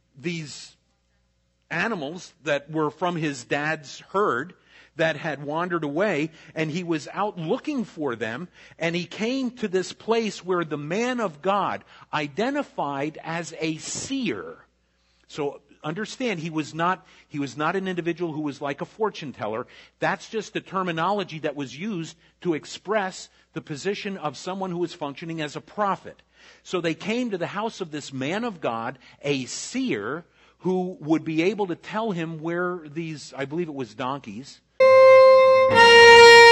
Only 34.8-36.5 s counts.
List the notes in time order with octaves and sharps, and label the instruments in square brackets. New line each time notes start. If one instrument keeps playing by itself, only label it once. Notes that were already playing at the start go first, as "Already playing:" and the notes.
Already playing: [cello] C5
A#4